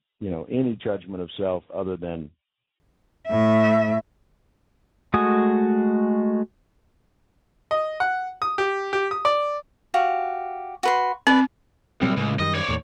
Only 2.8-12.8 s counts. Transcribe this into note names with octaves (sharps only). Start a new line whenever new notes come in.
A2 E5
G#3 A3 F#4 G#5 D#6
D#5
F#5
D#6
G4
G4
D#6
D5
F#4 G4 F5
F#4 B4 C6
C4 B4 D5
C2 A#2 F#3 C4
C#2 A2
F#2 D#3 G3 D#5
C#5 D5
D#2 A2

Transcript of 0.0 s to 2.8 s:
you know, any judgment of self other than